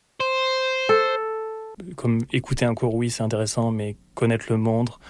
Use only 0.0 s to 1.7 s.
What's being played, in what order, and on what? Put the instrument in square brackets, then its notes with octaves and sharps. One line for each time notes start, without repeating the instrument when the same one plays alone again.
[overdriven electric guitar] C5
[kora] A4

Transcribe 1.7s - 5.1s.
Comme écouter un cours, oui, c'est intéressant, mais connaître le monde